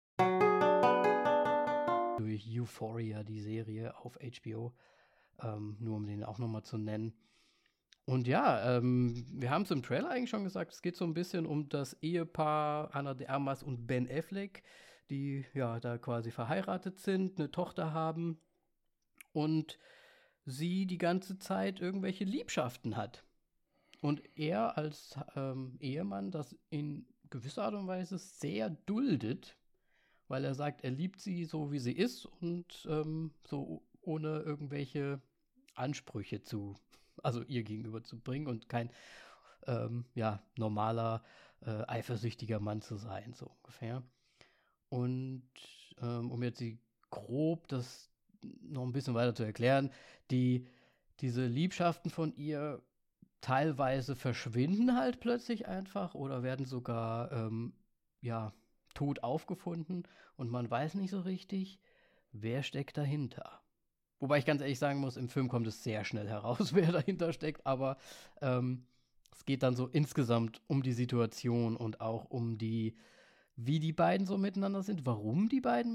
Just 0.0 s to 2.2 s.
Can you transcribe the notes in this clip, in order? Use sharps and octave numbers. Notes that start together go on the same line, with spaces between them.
F#3
G#4
D4
B3
G#4
D4
D4
D4
F4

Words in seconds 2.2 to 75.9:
durch Euphoria, die Serie auf HBO. Ähm, nur um den auch nochmal zu nennen. Und ja, ähm, wir haben es im Trailer eigentlich schon gesagt, es geht so ein bisschen um das Ehepaar Anna de Armas und Ben Affleck, die ja da quasi verheiratet sind, eine Tochter haben und sie die ganze Zeit irgendwelche Liebschaften hat. Und er als ähm, Ehemann das in gewisser Art und Weise sehr duldet, weil er sagt, er liebt sie so, wie sie ist und ähm, so ohne irgendwelche Ansprüche zu, also ihr gegenüber zu bringen und kein ähm, ja, normaler, äh, eifersüchtiger Mann zu sein, so ungefähr. Und ähm, um jetzt sie grob das noch ein bisschen weiter zu erklären, die, diese Liebschaften von ihr teilweise verschwinden halt plötzlich einfach oder werden sogar ähm, ja tot aufgefunden und man weiß nicht so richtig, wer steckt dahinter. Wobei ich ganz ehrlich sagen muss, im Film kommt es sehr schnell heraus, wer dahinter steckt, aber ähm, es geht dann so insgesamt um die Situation und auch um die, wie die beiden so miteinander sind, warum die beiden